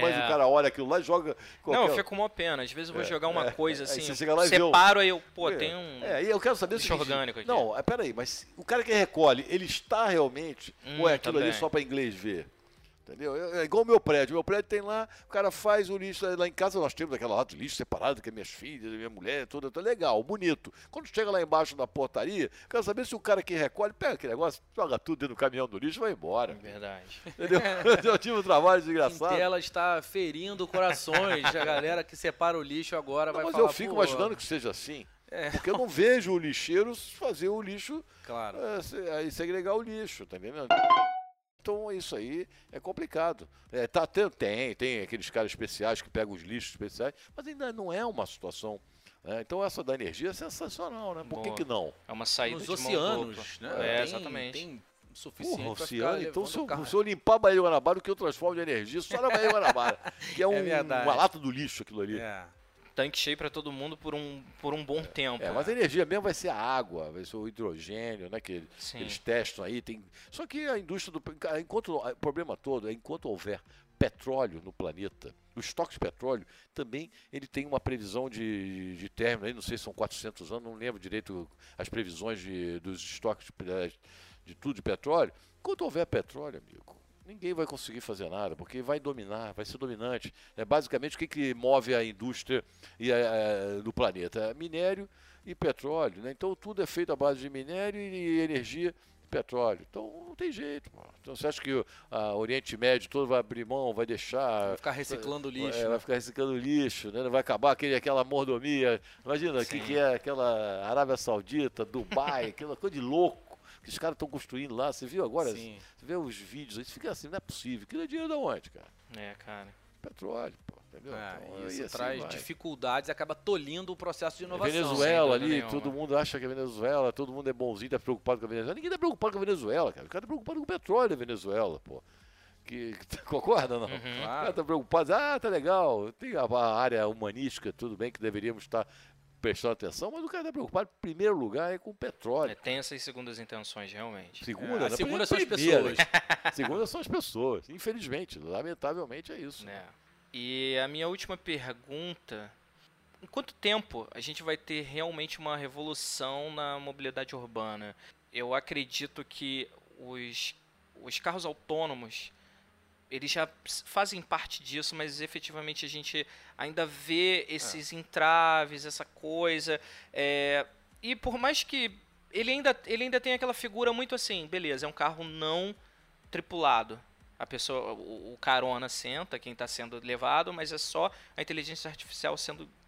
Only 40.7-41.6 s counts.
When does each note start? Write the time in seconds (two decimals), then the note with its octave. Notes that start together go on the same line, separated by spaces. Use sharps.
40.71 F5
40.77 F#5
40.84 F5
40.90 C6
40.97 F#5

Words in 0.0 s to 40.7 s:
mas o cara olha aquilo lá e joga. Qualquer... Não, eu fico com uma pena. Às vezes eu vou é, jogar uma é, coisa assim, aí eu separo e eu, pô, é, tem um. É, e eu quero saber se. orgânico aqui. Não, é, peraí, mas o cara que recolhe, ele está realmente. Hum, ou é aquilo também. ali só para inglês ver? Entendeu? É, é igual o meu prédio. Meu prédio tem lá, o cara faz o lixo. Lá em casa nós temos aquela lata de lixo separado, que é minhas filhas, minha mulher, tudo, tudo legal, bonito. Quando chega lá embaixo na portaria, quero saber se o cara que recolhe, pega aquele negócio, joga tudo dentro do caminhão do lixo e vai embora. Verdade. Entendeu? Eu tive um trabalho desgraçado. Ela está ferindo corações. a galera que separa o lixo agora Não, vai mas falar. Mas eu fico imaginando que seja assim. É. Porque eu não vejo o lixeiro fazer o lixo, Claro. é, se- aí segregar o lixo, tá entendendo?